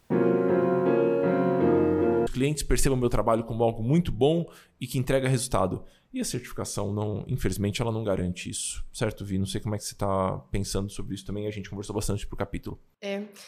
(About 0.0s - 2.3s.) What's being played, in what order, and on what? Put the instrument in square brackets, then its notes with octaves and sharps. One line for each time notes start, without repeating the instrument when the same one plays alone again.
[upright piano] C3 F#3 A#3 C#4 F4
C#3 F#3 C4 F4
F3 A#3 C#4
C#3 F#3 C4
F#2 F3 A#3 D#4
C#3 F3 A#3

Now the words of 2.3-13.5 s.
clientes percebam meu trabalho como algo muito bom e que entrega resultado. E a certificação, não, infelizmente, ela não garante isso. Certo, Vi? Não sei como é que você está pensando sobre isso também. A gente conversou bastante pro capítulo. É,